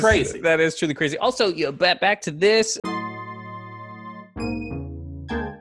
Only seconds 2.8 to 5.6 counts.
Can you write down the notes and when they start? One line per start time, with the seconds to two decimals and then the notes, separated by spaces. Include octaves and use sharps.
2.84 A2 F#3 D#5 C6 A6
4.36 A#1 G#2 A#3 D#7
4.70 E2 C#3
5.29 D2 G#3 A#3 G5 A5 G#6